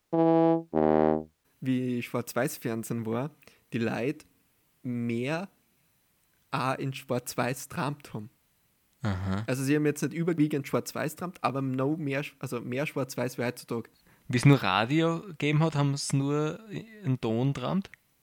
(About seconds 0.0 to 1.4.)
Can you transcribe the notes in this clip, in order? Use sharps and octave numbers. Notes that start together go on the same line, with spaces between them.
E3
D#2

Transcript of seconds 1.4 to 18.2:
wie Schwarz-Weiß-Fernsehen war, die Leute mehr auch in Schwarz-Weiß trampt haben. Aha. Also sie haben jetzt nicht überwiegend Schwarz-Weiß trampt, aber noch mehr, also mehr Schwarz-Weiß wie heutzutage. Wie es nur Radio gegeben hat, haben es nur einen Ton drammt.